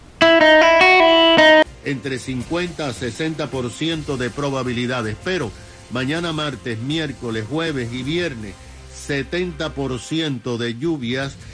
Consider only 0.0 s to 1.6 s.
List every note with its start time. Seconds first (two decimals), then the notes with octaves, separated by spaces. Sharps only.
0.22 E4
0.41 D#4
0.61 E4
0.81 F#4
1.00 E4
1.38 D#4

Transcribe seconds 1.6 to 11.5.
entre 50 a 60% de probabilidades, pero mañana martes, miércoles, jueves y viernes 70% de lluvias